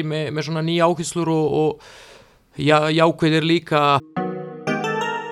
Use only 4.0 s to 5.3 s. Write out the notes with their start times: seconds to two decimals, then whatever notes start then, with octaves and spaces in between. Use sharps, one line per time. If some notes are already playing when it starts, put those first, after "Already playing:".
Already playing: D#3
4.16 D#3 F#3 B3
4.67 D#3 G#3 B3 G4 G5
4.84 A4 A5
5.01 A#4 A#5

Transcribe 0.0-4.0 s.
með, með svona nýja ákveðslur og, og Já, jákveð er líka